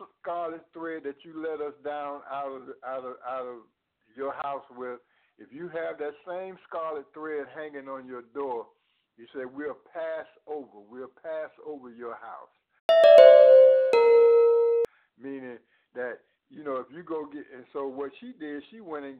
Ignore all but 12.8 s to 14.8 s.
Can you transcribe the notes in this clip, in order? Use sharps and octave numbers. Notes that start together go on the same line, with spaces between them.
E5
D5
C5
A#4